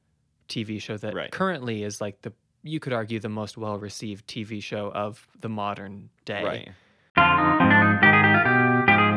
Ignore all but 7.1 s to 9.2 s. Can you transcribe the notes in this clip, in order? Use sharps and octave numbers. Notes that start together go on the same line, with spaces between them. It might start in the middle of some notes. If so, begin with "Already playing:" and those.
F2 D3 F3 F4
D#4
G#2 F3 C4
D4
D#4
G#2 D#3 G4
G#4
G4
F4
B2 G4
G#2 F3 G4
G#4